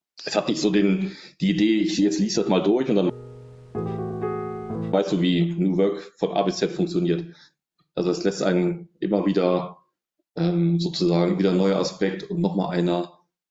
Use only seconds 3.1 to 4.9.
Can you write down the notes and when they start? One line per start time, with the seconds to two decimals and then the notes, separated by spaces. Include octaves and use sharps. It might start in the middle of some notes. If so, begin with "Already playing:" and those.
Already playing: B2 G#4 A#4
3.75 A2 E3 F#4 G#4
3.86 G4
3.98 F#4
4.10 F#4
4.22 F#4 G#4
4.70 A2 E3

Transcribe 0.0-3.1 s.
es hat nicht so den, die Idee, ich jetzt liest das mal durch und dann